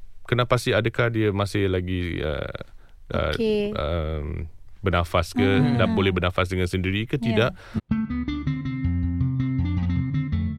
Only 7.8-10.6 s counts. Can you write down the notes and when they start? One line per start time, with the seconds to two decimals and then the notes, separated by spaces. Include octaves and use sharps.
7.91 D3 A3
8.09 D2 B3
8.28 D2 D4
8.46 D3 C4
8.65 C3 C4
8.84 F2
9.03 F2
9.20 C3
9.39 C3 C4
9.58 F2
9.64 D4
9.76 F2
9.82 B3
9.89 C4
9.95 C3
10.14 D3 C4
10.32 F2 A3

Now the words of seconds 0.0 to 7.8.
kena pasti adakah dia masih lagi uh, uh, Okey. um, bernafas ke mm. dan boleh bernafas dengan sendiri ke tidak Yeah.